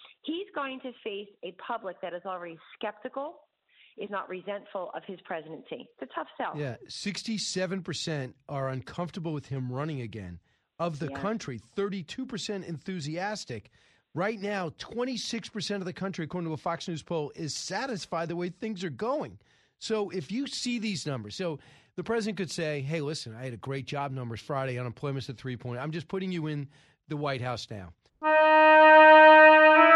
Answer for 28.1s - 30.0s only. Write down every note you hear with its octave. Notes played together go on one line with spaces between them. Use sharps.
D#4
E4